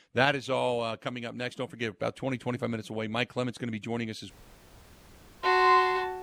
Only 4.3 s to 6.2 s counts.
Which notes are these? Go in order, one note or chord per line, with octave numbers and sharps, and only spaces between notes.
F#4 A5 C6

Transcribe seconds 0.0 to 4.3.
That is all uh, coming up next. Don't forget, about 20, 25 minutes away, Mike Clements going to be joining us as